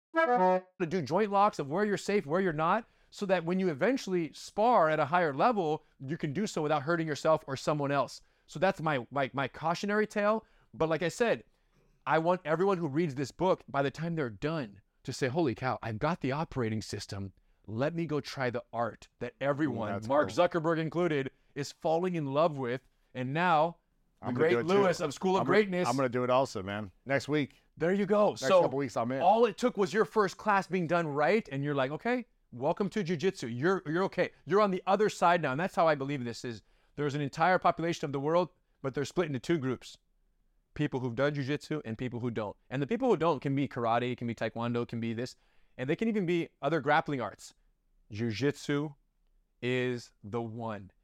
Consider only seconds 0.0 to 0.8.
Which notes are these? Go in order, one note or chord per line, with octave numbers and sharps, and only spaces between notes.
E4
B3
F#3